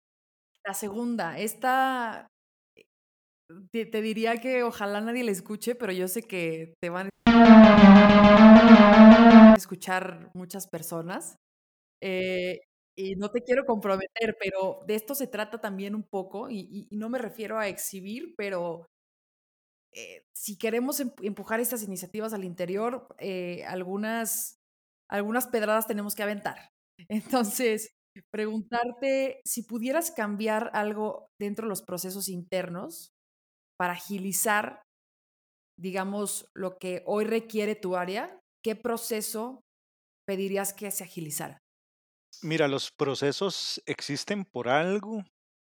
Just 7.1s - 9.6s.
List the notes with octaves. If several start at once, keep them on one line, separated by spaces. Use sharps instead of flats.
A#3
A3
G#3
G#3
G3
G#3
G#3
G#3
A3
A#3
A3
G#3
A3
A#3
A3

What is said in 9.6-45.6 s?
escuchar muchas personas. Eh, y no te quiero comprometer, pero de esto se trata también un poco, y no me refiero a exhibir, pero eh, si queremos em- empujar estas iniciativas al interior, eh, algunas, algunas pedradas tenemos que aventar. Entonces, preguntarte si pudieras cambiar algo dentro de los procesos internos para agilizar, digamos, lo que hoy requiere tu área, ¿qué proceso pedirías que se agilizara? Mira, los procesos existen por algo.